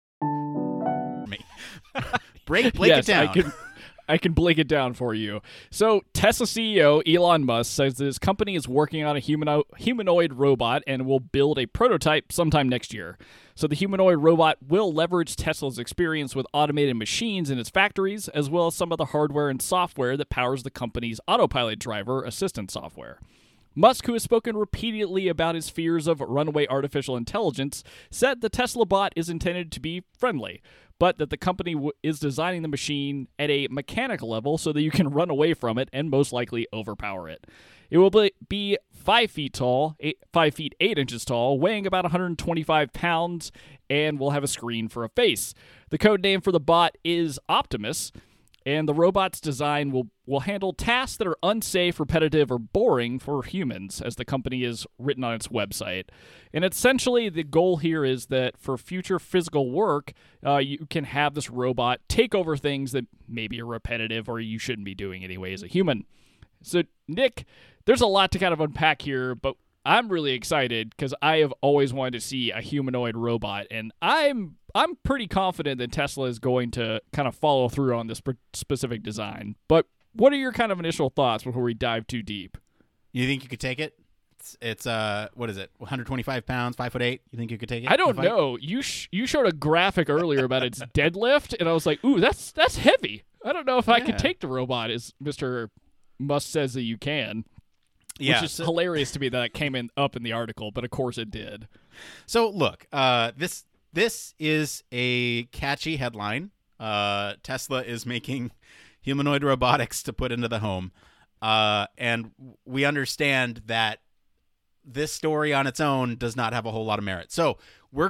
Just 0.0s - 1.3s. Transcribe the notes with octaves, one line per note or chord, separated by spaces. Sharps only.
D3 A5
F#3 B3 D4
E5
D3 F#5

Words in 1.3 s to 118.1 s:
me? break break yes, it down. I can, I can break it down for you. So, Tesla CEO Elon Musk says that his company is working on a humano- humanoid robot and will build a prototype sometime next year. So, the humanoid robot will leverage Tesla's experience with automated machines in its factories, as well as some of the hardware and software that powers the company's autopilot driver assistant software. Musk, who has spoken repeatedly about his fears of runaway artificial intelligence, said the Tesla bot is intended to be friendly, but that the company w- is designing the machine at a mechanical level so that you can run away from it and most likely overpower it. It will be- five feet tall, eight, five feet eight inches tall, weighing about 125 pounds, and will have a screen for a face. The code name for the bot is Optimus and the robot's design will, will handle tasks that are unsafe, repetitive, or boring for humans, as the company is written on its website. And essentially, the goal here is that for future physical work, uh, you can have this robot take over things that maybe are repetitive or you shouldn't be doing anyway as a human. So, Nick, there's a lot to kind of unpack here, but I'm really excited because I have always wanted to see a humanoid robot, and I'm I'm pretty confident that Tesla is going to kind of follow through on this specific design. But what are your kind of initial thoughts before we dive too deep? You think you could take it? It's, it's uh, what is it? 125 pounds, five foot eight. You think you could take it? I don't know. You sh- you showed a graphic earlier about its deadlift, and I was like, ooh, that's that's heavy. I don't know if I could take the robot, as Mister Musk says that you can. Yeah. which is hilarious to me that it came in up in the article, but of course it did. So look, uh, this this is a catchy headline. Uh, Tesla is making humanoid robotics to put into the home, uh, and we understand that this story on its own does not have a whole lot of merit. So we're